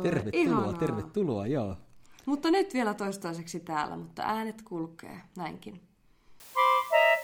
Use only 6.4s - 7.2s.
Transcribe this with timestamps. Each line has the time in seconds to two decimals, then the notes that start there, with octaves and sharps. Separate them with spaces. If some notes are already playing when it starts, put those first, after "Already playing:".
6.55 C5 B5 C6 D6
6.91 C#5 D#5 E5 A#5